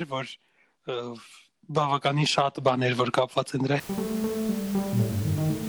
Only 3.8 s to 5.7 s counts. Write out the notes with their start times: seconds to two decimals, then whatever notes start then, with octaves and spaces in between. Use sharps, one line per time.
3.89 G3
3.98 A3
4.24 A3
4.49 G3
4.75 G3
4.93 A#2
4.99 A2
5.12 G2
5.25 D#3
5.38 D#3
5.50 A3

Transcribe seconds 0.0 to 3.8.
էր, որ բավականին շատ բաներ որ կապված են դրա